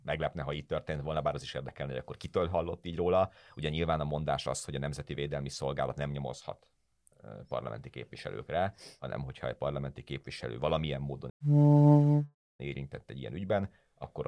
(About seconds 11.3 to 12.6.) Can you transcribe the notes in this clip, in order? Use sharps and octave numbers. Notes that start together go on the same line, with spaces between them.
D3